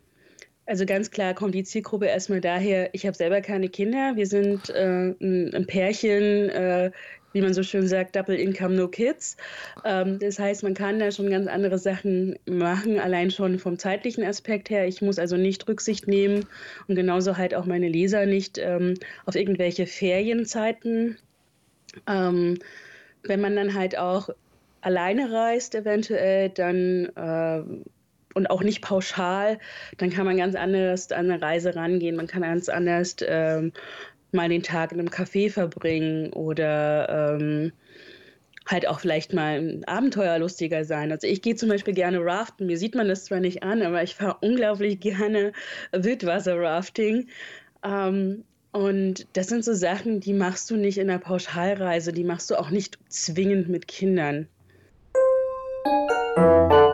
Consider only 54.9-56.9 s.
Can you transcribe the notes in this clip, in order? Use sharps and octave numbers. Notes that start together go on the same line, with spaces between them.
C5
D4 G#5
A#4 F#5 F6
F2 E3 E5
D3 A5 F#6